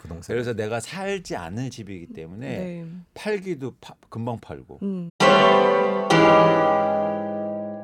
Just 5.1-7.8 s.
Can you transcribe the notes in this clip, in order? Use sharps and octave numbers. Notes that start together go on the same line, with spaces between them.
G3 A3 B3 C5 C#5
G#2 E3 G#3 C#4 G4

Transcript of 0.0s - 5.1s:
부동산. 그래서 내가 살지 않은 집이기 때문에 네. 팔기도 파- 금방 팔고 음.